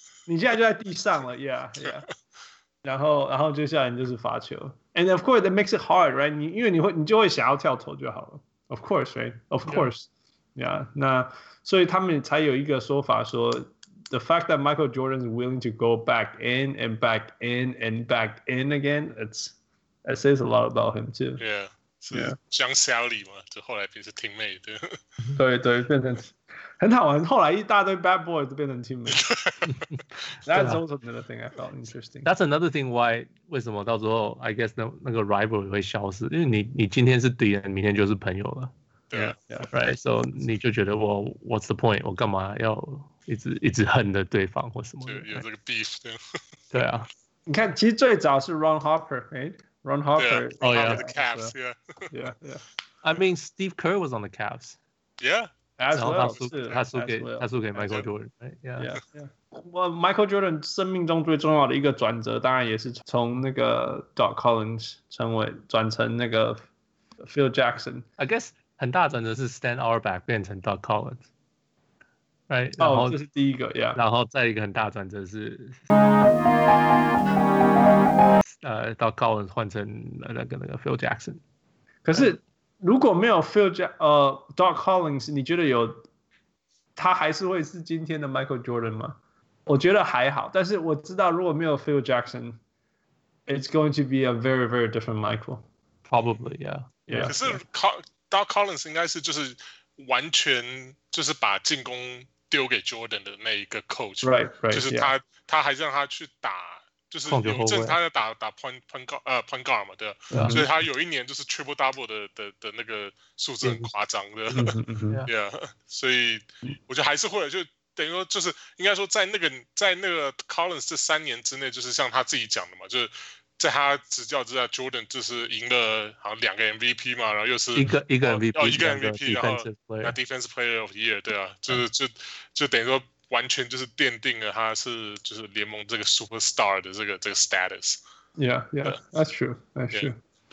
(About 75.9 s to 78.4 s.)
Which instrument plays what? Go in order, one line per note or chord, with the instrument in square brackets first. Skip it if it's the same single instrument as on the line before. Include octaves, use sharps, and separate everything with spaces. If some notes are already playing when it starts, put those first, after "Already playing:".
Already playing: [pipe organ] C#3 G#3 D#4
[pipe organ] D#3 A#3 F4 [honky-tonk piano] D#5
[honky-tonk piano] F5
G#5
G#5
[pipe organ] D#3 G3 C#4 [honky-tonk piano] G#5
[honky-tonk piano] G5
G5
F5
D#5
[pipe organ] D#3 G3 C4 D#4 [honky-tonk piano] G5
[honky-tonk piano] G#5